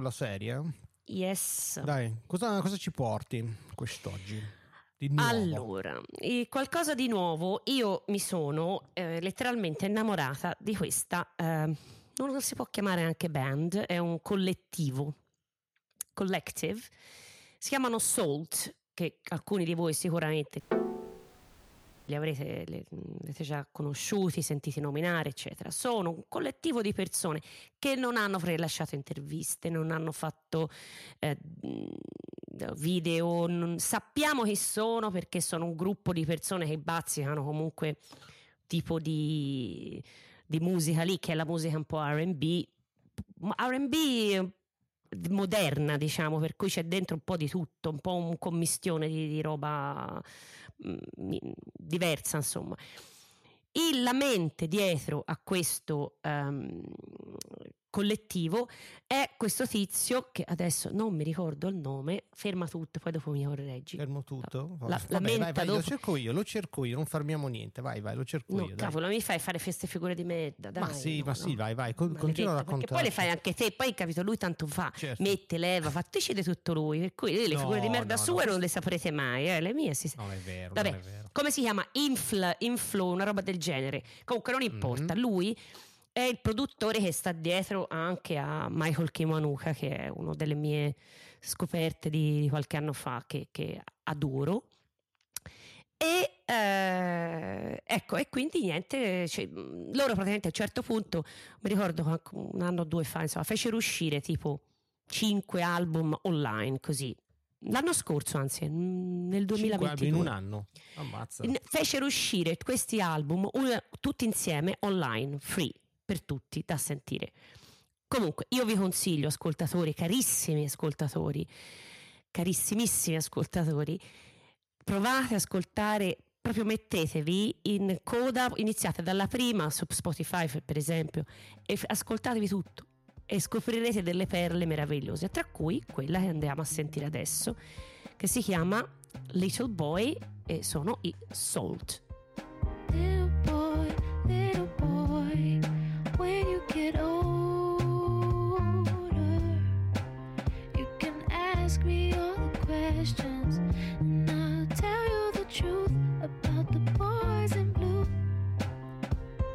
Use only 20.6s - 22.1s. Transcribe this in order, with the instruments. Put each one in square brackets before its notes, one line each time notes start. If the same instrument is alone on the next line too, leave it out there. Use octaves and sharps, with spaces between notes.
[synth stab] F3 A3 B3 F#4 G4 A4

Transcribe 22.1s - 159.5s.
li avrete, li avrete, già conosciuti, sentiti nominare, eccetera. Sono un collettivo di persone che non hanno rilasciato interviste, non hanno fatto eh, video, non, sappiamo chi sono perché sono un gruppo di persone che bazzicano comunque tipo di, di musica lì, che è la musica un po' RB. RB moderna, diciamo, per cui c'è dentro un po' di tutto, un po' un commistione di, di roba mh, mm, diversa, insomma. Il, la mente dietro a questo um, collettivo è questo tizio che adesso non mi ricordo il nome, ferma tutto, poi dopo mi correggi. Fermo tutto? La, Vabbè, la vai, vai, dopo... lo cerco io, lo cerco io, non fermiamo niente, vai, vai, lo cerco no, io. Cavolo, dai. mi fai fare queste figure di merda, dai. Ma sì, no, ma sì, vai, vai, con, continua a raccontare. Perché poi le fai anche te, poi capito, lui tanto fa, certo. mette, leva, fa, decide tutto lui, per cui le no, figure di merda no, sue non le saprete mai, eh, le mie si... Non è vero, Vabbè, è vero. come si chiama? Infl, inflow, una roba del genere. Comunque non importa, mm-hmm. lui è il produttore che sta dietro anche a Michael Kiwanuka, che è una delle mie scoperte di, qualche anno fa, che, che adoro. E eh, ecco, e quindi niente, cioè, loro praticamente a un certo punto, mi ricordo un anno o due fa, insomma, fecero uscire tipo cinque album online così. L'anno scorso, anzi, nel 2022. in un anno. Ammazza. Fecero uscire questi album un, tutti insieme online, free per tutti da sentire. Comunque, io vi consiglio, ascoltatori, carissimi ascoltatori, carissimissimi ascoltatori, provate ad ascoltare, proprio mettetevi in coda, iniziate dalla prima su Spotify per esempio, e ascoltatevi tutto e scoprirete delle perle meravigliose, tra cui quella che andiamo a sentire adesso, che si chiama Little Boy e sono i Salt.